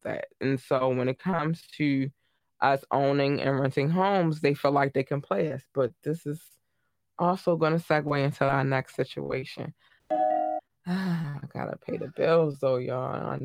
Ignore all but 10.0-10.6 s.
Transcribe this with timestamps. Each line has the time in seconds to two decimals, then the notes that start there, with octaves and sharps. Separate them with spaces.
10.10 D#4 D#5 F#5
10.30 F5